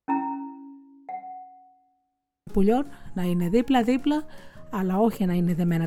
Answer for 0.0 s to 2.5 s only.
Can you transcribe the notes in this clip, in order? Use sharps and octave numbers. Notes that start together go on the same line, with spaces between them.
C#4 E4 A#5
F#5